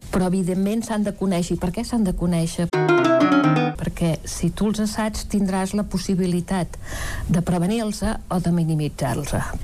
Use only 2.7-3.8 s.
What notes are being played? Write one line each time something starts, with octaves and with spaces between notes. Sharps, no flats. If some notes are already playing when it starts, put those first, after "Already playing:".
D#3 F#4
F4
C3
E4
F#3 D4
C#4
D#3 C4
B3